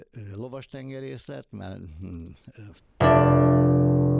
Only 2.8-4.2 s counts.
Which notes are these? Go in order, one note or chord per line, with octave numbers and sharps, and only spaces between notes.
F1 D4